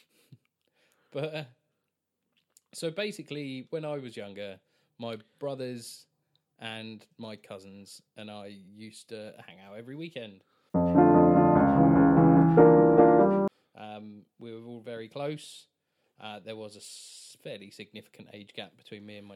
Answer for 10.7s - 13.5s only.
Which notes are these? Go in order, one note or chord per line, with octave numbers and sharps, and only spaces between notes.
F2
D3 A3 D4 F4
F2
D3 A3 D4 F4
C#2
C#3 E3
C#2
C#3 E3
E3
A#3 D4 F4 A#4
E3
A#3 D4 F4 A#4
G3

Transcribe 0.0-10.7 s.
but uh, so basically, when I was younger, my brothers and my cousins and I used to hang out every weekend.